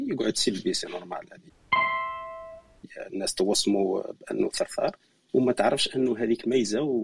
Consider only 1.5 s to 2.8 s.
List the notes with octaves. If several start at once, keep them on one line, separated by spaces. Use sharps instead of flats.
E5 C6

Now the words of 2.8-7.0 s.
الناس توصموا بأنه ثرثار وما تعرفش أنه هذيك ميزة